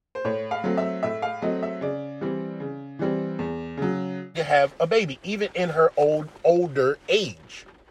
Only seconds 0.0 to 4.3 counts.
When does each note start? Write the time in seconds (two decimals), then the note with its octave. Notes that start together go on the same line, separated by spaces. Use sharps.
0.15 C5
0.25 A2 C#5
0.51 F5
0.64 F#3 A3 C4
0.77 E5
1.03 A2 E5
1.22 F5
1.42 F#3 A3 C4 D#5
1.63 E5
1.81 C#3 D5
2.21 E3 G3 C4
2.60 C#3
2.99 E3 G3 C4
3.39 E2
3.77 C#3 F#3